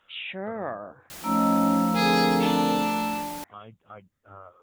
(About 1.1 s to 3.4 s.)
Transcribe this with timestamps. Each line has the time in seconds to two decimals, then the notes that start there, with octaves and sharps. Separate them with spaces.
1.24 F3 A3 C#4 D#4 A#5 E6
1.95 D3 C4 G#4 A#4
2.42 D4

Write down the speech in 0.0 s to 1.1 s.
Sure.